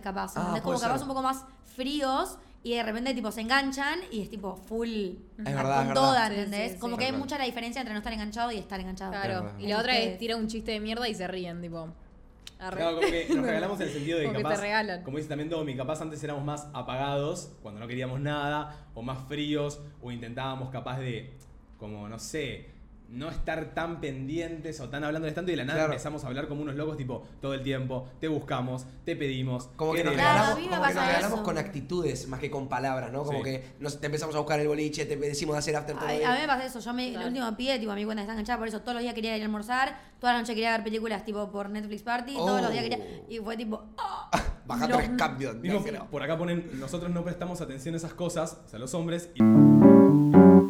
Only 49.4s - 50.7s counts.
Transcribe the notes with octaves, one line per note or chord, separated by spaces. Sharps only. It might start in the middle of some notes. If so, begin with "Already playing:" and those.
Already playing: A2
D3
G3 C#4
D3
F#2 G3 C#4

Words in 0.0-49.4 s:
capaz. Ah, ¿entendés? como puede capaz ser. un poco más fríos y de repente tipo se enganchan y es tipo full a- verdad, con es toda, verdad. ¿entendés? sí, como sí. que hay mucha la diferencia entre no estar enganchado y estar enganchado. Claro. Y la otra es tira un chiste de mierda y se ríen, tipo. arre. Claro, como que nos regalamos en el sentido de Como que capaz, te regalan. como dice también Domi, capaz antes éramos más apagados cuando no queríamos nada, o más fríos, o intentábamos capaz de, como no sé, no estar tan pendientes o tan hablándoles tanto y de la nada Claro. empezamos a hablar como unos locos, tipo, todo el tiempo, te buscamos, te pedimos. Como que nos regalamos, mí como que nos con actitudes más que con palabras, ¿no? Como Sí. que nos, te empezamos a buscar el boliche, te decimos de hacer after todo A, mí me pasa eso, yo me, Claro. el último pie, tipo, a mi cuenta está enganchada, por eso todos los días quería ir a almorzar, toda la noche quería ver películas tipo por Netflix Party, todos los días Oh. quería, y fue tipo, ¡ah! Baja No. tres cambios. Negro. por acá ponen, nosotros no prestamos atención a esas cosas, o sea, los hombres, y